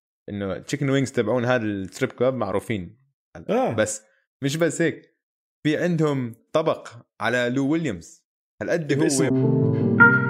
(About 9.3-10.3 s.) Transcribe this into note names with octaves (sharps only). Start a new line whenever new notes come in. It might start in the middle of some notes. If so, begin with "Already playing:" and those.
Already playing: C3
D#3 A3
A2
G3 A#3
C3 A#4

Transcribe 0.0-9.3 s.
إنه chicken wings تبعون هذا ال strip club معروفين. آه. بس مش بس هيك. في عندهم طبق على لو ويليامز هالقد هو اسمه.